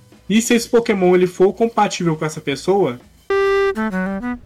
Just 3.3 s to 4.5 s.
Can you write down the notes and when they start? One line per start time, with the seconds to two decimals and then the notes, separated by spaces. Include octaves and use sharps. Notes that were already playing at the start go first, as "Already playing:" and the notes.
Already playing: G4
3.76 A3
3.91 F#3
4.06 G3
4.21 B3